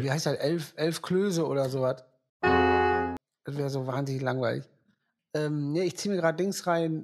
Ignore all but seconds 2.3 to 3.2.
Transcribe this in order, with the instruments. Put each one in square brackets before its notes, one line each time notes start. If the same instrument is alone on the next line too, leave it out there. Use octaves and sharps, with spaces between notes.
[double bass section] F2 [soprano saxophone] F#4 [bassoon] G#4